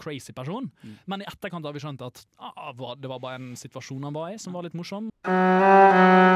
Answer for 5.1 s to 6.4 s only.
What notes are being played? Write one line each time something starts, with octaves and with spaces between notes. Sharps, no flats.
F#3
G3
F#3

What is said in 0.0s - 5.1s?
crazy person. Mm. Men i etterkant har vi skjønt at ah, det var bare en situasjon han var i, som var litt morsom.